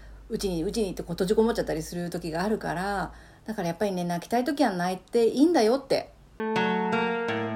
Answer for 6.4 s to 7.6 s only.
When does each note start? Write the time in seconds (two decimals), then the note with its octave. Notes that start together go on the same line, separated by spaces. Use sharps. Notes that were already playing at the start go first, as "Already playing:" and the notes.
Already playing: A3
6.56 F#3
6.92 A#3
7.28 A2